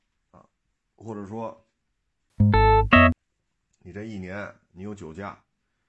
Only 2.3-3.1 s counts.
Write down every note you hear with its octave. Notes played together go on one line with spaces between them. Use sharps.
G#2
G#1 A4
F2 B3 C#5 D#5 E5